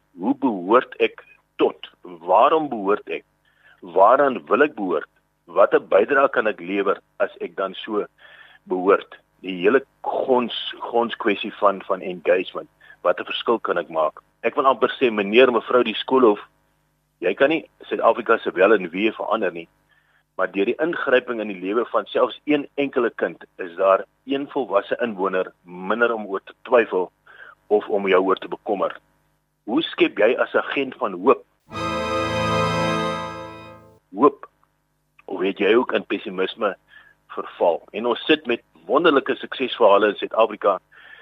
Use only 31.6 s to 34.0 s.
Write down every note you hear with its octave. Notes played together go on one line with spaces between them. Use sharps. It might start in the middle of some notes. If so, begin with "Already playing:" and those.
E2 A2 E4 A4 C5 D#6